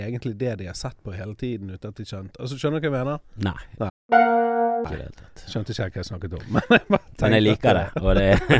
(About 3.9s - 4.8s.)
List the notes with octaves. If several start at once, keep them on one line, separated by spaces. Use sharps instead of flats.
A#3 A#4 F5 F#5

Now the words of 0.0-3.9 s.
egentlig det de har sett på hele tiden uten at de skjønte Altså, skjønner du hva jeg mener? Nei, Nei.